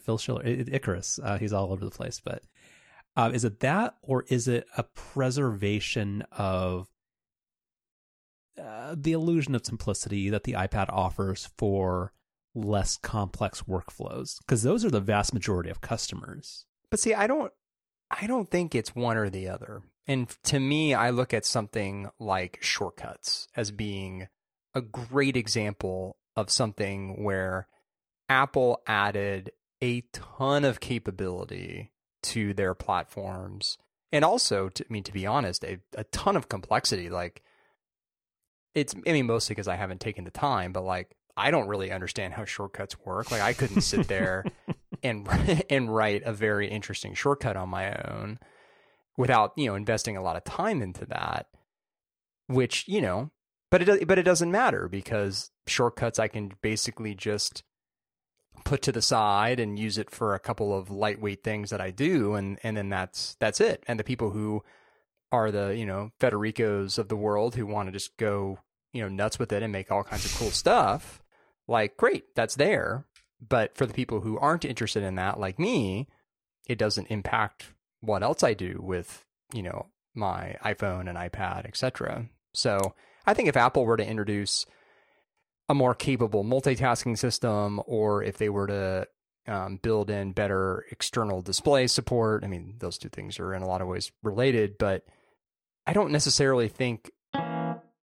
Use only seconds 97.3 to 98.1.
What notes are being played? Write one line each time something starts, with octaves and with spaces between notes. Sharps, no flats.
E3 A#3 C#4